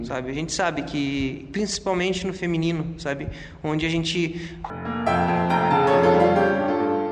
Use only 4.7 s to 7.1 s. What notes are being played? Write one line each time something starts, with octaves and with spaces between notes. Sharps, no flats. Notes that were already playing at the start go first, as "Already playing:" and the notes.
Already playing: F1
A#3
F2 E5 G5
F2
F1 G5 A#5
C#3 F5 A5
A4 C#5
F2
F4 A4
G3
F4
C#4 G4
G2
F4 A4
G2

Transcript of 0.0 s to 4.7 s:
sabe? A gente sabe que, principalmente no feminino, sabe? Onde a gente.